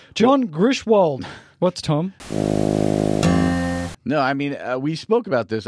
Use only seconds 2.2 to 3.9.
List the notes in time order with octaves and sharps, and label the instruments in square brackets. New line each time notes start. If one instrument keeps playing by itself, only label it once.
[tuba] G#1
[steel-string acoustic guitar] F2 C4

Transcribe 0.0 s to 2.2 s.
John Griswold. What's Tom?